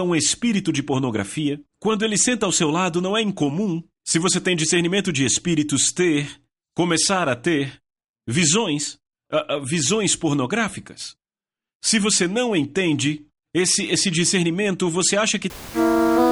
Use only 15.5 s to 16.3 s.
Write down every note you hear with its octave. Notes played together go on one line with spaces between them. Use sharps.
A#3 E4
B3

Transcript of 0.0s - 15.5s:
um espírito de pornografia, quando ele senta ao seu lado não é incomum se você tem discernimento de espíritos, ter, começar a ter, visões, uh, uh, visões pornográficas. Se você não entende esse, esse discernimento, você acha que